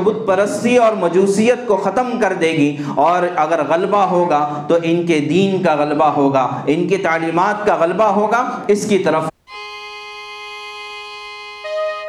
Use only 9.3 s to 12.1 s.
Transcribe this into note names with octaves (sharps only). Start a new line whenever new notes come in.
G#4 C6
D#5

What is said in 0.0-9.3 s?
بت پرستی اور مجوسیت کو ختم کر دے گی اور اگر غلبہ ہوگا تو ان کے دین کا غلبہ ہو ہوگا۔ ان کی تعلیمات کا غلبہ ہوگا۔ اس کی طرف